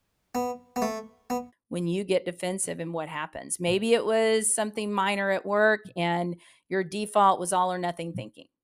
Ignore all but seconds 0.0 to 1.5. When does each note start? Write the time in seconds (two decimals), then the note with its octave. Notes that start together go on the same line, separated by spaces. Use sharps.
0.35 B3
0.76 B3
0.82 A3
1.30 B3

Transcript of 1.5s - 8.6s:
when you get defensive and what happens. Maybe it was something minor at work and your default was all or nothing thinking.